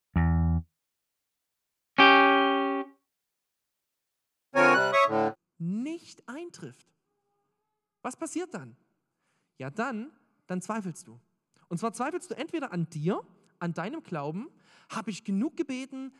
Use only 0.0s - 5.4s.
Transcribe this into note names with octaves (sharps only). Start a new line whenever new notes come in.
E2
C#4 G4
D3 F3 C4 A#4 C#5 G#5
C3 G3 F#6
C#5 E5 C#6 D#6
A2 D3